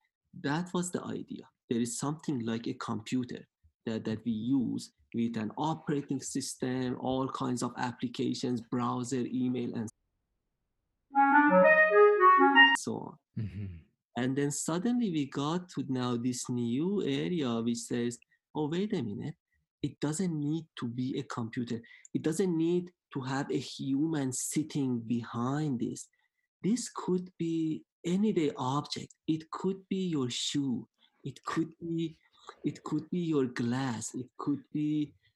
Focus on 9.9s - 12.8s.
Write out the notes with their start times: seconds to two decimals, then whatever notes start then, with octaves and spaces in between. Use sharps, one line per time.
11.14 C#4
11.32 D4
11.50 F#3
11.64 D#5
11.90 G#4
12.18 F#4
12.39 C#4
12.55 A#5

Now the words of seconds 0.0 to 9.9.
That was the idea. There is something like a computer that, that we use with an operating system, all kinds of applications, browser, email, and